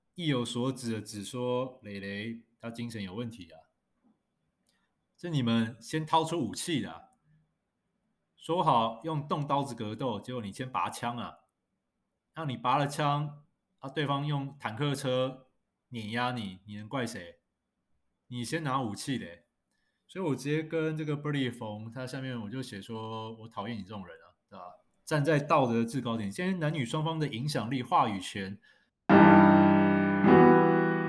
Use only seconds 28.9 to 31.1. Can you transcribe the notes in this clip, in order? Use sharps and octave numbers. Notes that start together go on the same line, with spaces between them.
G2 E3 G3 D#4
E3 G3 B3 F#4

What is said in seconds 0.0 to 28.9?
意有所指的，只说蕾蕾她精神有问题啊。是你们先掏出武器的、说好用动刀子格斗，结果你先拔枪啊！那你拔了枪，啊，对方用坦克车碾压你，你能怪谁？你先拿武器的，所以我直接跟这个 Birdy 冯，他下面我就写说，我讨厌你这种人啊，对吧？站在道德制高点，现在男女双方的影响力、话语权、